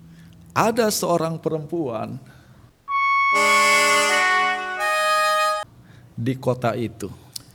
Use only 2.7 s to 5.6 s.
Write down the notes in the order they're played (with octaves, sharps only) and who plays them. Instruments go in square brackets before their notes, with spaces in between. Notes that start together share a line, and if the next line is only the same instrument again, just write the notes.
[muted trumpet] C#6
[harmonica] G#3 D4
[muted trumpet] F#4
[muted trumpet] D#5 [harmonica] G#5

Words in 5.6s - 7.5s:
di kota itu